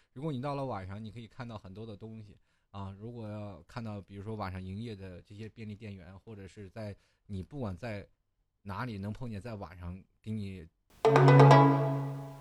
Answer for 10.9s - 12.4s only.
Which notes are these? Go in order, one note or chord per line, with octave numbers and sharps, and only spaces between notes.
C#3 A3
F#3
B3
A3 C#4
C#4 E4